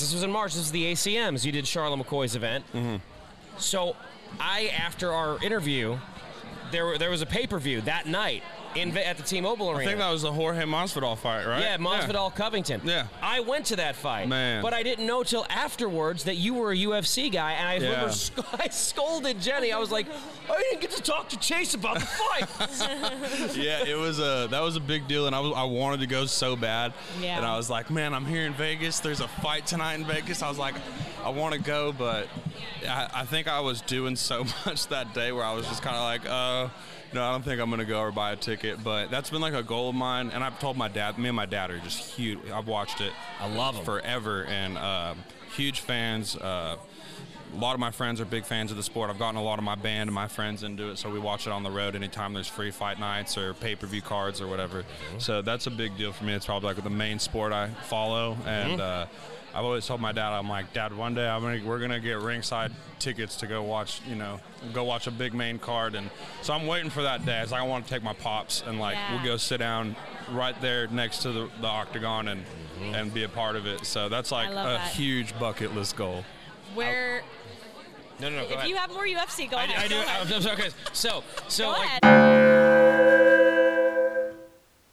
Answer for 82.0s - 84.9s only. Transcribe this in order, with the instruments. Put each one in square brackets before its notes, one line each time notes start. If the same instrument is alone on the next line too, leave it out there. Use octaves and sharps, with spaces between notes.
[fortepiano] D2 [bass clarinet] E4 [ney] C5